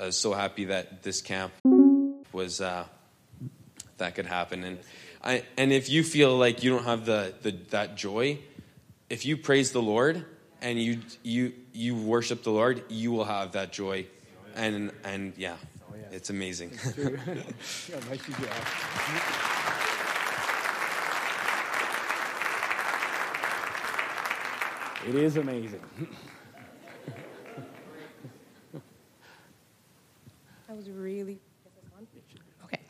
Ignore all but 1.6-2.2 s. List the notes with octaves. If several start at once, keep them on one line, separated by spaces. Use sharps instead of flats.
C4
F#4
C#4